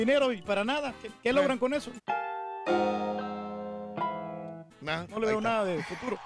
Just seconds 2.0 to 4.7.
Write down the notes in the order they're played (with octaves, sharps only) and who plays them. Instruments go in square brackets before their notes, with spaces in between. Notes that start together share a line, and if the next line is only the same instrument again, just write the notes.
[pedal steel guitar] G4 A5 [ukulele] A#4 F5 G#5
[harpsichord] F2 G#2 [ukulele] D#4 F4 F#5 [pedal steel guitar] A#4 D#5
[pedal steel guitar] C5 E6
[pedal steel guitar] E3 E5 [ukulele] F5 B5